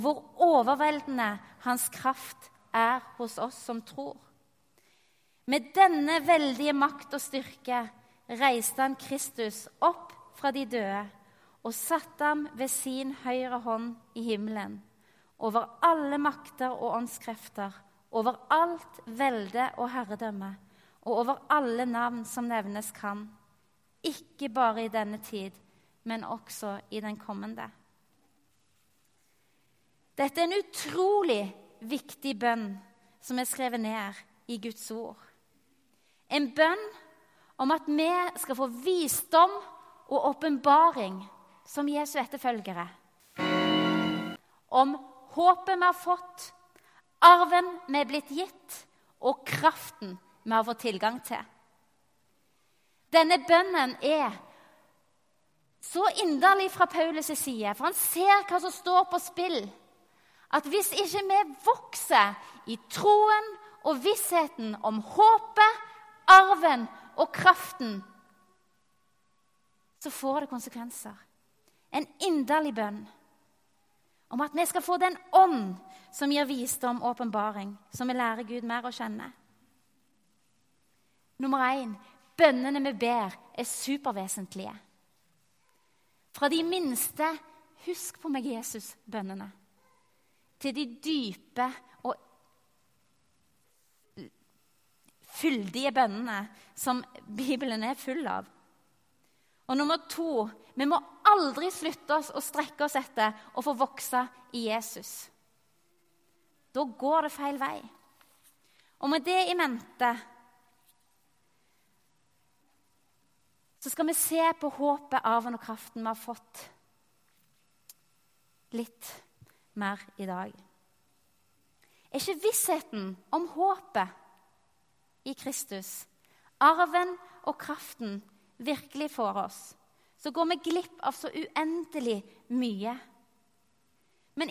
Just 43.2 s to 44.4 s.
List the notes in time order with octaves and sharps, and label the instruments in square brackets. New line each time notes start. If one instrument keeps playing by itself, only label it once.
[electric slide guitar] F3 A3 C4 [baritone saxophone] F#3 [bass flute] D#4 [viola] F5 B5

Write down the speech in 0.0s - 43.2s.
hvor overveldende Hans kraft er hos oss som tror. Med denne veldige makt og styrke reiste han Kristus opp fra de døde og satte ham ved sin høyre hånd i himmelen, over alle makter og åndskrefter, over alt velde og herredømme, og over alle navn som nevnes kan, ikke bare i denne tid, men også i den kommende. Dette er en utrolig viktig bønn som er skrevet ned i Guds ord. En bønn om at vi skal få visdom og åpenbaring som Jesu etterfølgere